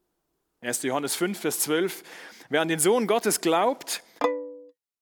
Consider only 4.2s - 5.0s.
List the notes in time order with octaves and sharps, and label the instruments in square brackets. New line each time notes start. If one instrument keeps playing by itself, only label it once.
[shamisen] D4 B4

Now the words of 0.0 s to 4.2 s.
1. Johannes 5, Vers 12. Wer an den Sohn Gottes glaubt,